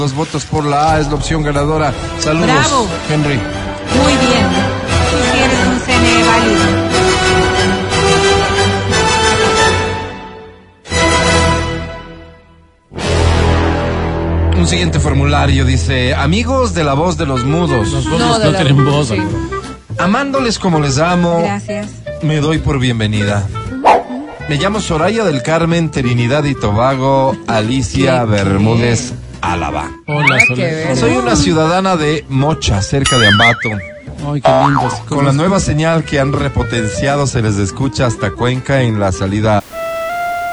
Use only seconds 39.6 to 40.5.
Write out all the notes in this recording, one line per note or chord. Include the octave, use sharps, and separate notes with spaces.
E5
F5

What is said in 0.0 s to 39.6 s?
Dos votos por la A es la opción ganadora. Saludos, Bravo. Henry. Muy bien. Un siguiente formulario dice, amigos de la voz de los mudos, Los No, la- tienen voz. sí. amándoles como les amo, Gracias. me doy por bienvenida. Me llamo Soraya del Carmen, Trinidad y Tobago, Alicia Bermúdez, Álava. Hola, ver. Soy una ciudadana de Mocha, cerca de Ambato. Ay, qué lindo. Con la nueva señal que han repotenciado se les escucha hasta Cuenca en la salida